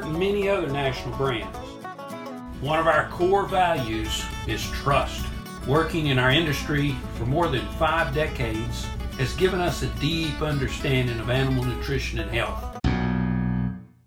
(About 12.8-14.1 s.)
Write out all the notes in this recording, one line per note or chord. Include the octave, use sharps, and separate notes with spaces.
B1 F2 A#2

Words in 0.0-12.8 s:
and many other national brands. One of our core values is trust. Working in our industry for more than five decades has given us a deep understanding of animal nutrition and health,